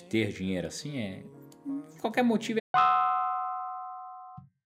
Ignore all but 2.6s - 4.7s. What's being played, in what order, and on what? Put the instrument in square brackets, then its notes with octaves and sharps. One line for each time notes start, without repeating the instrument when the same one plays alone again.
[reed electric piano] F#5 C6 D#6 E6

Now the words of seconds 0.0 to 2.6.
ter dinheiro assim é. Qualquer motivo